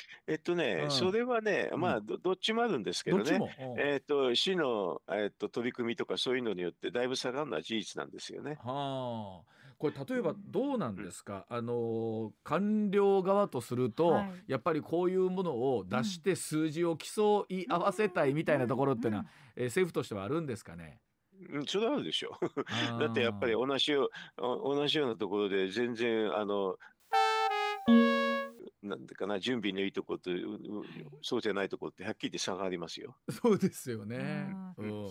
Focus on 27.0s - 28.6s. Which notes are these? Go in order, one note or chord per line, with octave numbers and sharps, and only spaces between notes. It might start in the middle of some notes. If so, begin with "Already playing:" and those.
A4 G5
G#4
A#3 C#5